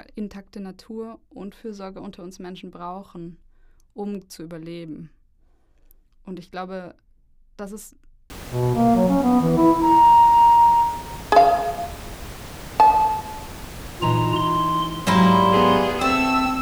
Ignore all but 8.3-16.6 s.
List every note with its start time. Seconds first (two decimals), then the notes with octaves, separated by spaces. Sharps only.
8.49 B2
8.75 A#3
8.95 F#3
9.08 C#4
9.22 B3
9.41 E3
9.57 E4
9.82 A#5
11.32 G#4 F5
12.80 A5
14.02 A#2 E3 D#4 F4 A#5
14.36 C6
15.07 G#2 F#3 G3 A#3 E4 G#5 C6
15.52 B3 G#4
16.01 A3 C4 C5 E6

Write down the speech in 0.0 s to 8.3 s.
intakte Natur und Fürsorge unter uns Menschen brauchen, um zu überleben. Und ich glaube, das ist,